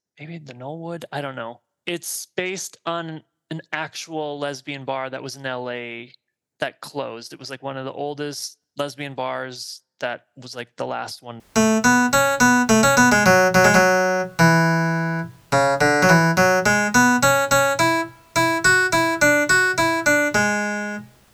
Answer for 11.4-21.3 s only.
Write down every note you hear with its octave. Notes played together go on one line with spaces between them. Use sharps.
A3
B3
C#4
B3
A3
C#4
B3
G#3
F#3
F#3
G#3
F#3
E3
C#3
D3
F#3
E3
F#3
G#3
B3
C#4
C#4
E4
E4
F#4
E4
D4
F#4
E4
D4
G#3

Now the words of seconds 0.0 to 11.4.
maybe the Knollwood, I don't know. It's based on an actual lesbian bar that was in LA that closed. It was like one of the oldest lesbian bars that was like the last one